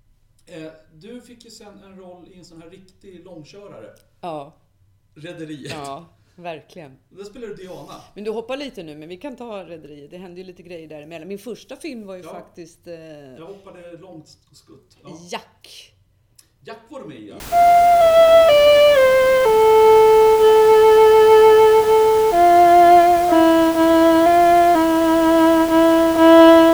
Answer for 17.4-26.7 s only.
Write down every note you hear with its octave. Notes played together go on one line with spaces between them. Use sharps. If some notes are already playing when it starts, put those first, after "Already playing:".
F5
E5
D5
C5
A4
A4
A4
F4
E4
E4
F4
E4
E4
E4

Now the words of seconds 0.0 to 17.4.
Eh, Du fick ju sen en roll i en sån här riktig långkörare. Ja, Rederiet. ja, verkligen. Där spelar du Diana. Men du hoppar lite nu, men vi kan ta Rederiet. Det hände ju lite grejer däremellan. Min första film var ju Ja. faktiskt eh, Jag hoppade långt skutt. Ja. Jack. Jack var med ja.